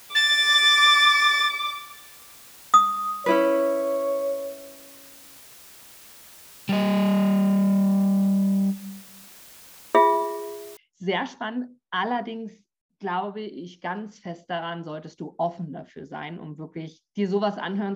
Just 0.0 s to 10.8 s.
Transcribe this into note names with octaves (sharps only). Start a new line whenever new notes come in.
D6 A6
D#6
C#4 E4 B4 C#5
G3 D#5
F4 G#4 E5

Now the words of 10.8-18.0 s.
sehr spannend. Allerdings glaube ich ganz fest daran, solltest du offen dafür sein, um wirklich dir sowas anhören